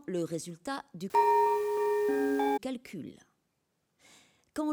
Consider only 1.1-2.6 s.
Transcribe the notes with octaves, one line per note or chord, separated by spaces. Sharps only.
G#4 A#5
G#4
G#4
C#4
G#4 G#5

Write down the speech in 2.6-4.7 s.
calcul. Quand